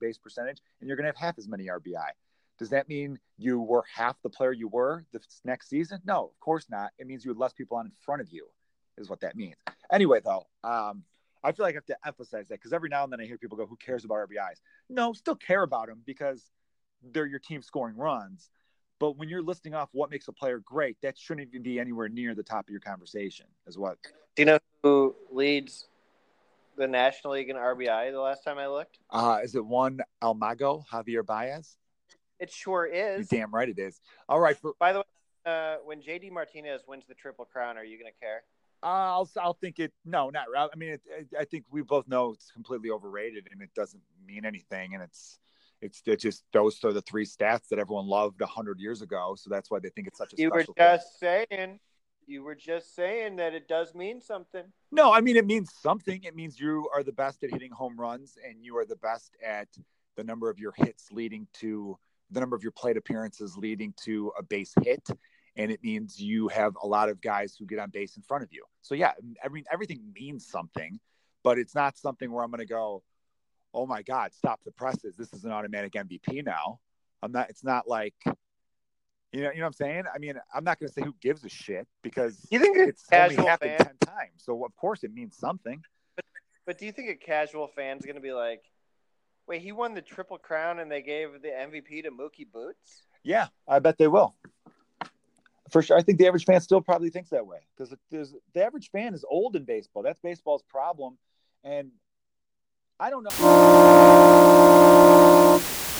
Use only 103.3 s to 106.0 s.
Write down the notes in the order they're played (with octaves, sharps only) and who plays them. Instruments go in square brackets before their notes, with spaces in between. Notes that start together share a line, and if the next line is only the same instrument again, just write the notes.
[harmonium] F3 D4 D#4 F4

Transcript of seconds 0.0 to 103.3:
base percentage, and you're going to have half as many RBI. Does that mean you were half the player you were the next season? No, of course not. It means you had less people on in front of you, is what that means. Anyway, though, um, I feel like I have to emphasize that because every now and then I hear people go, "Who cares about RBIs?" No, still care about them because they're your team scoring runs. But when you're listing off what makes a player great, that shouldn't even be anywhere near the top of your conversation. Is what? Do you know who leads the National League in RBI? The last time I looked, uh, is it one El Mago Javier Baez? It sure is. You're damn right it is. All right. For, By the way, uh, when JD Martinez wins the Triple Crown, are you going to care? Uh, I'll I'll think it. No, not. I mean, it, I think we both know it's completely overrated and it doesn't mean anything. And it's it's it just those are the three stats that everyone loved a hundred years ago. So that's why they think it's such a. You were just thing. saying. You were just saying that it does mean something. No, I mean it means something. It means you are the best at hitting home runs and you are the best at the number of your hits leading to the number of your plate appearances leading to a base hit and it means you have a lot of guys who get on base in front of you. So yeah, I mean everything means something, but it's not something where I'm going to go, "Oh my god, stop the presses. This is an automatic MVP now." I'm not it's not like you know, you know what I'm saying? I mean, I'm not going to say who gives a shit because You think a it's only casual happened fan- 10 times. So of course it means something. But do you think a casual fan's going to be like, wait, he won the Triple Crown and they gave the MVP to Mookie Boots? Yeah, I bet they will. For sure. I think the average fan still probably thinks that way because the average fan is old in baseball. That's baseball's problem. And I don't know.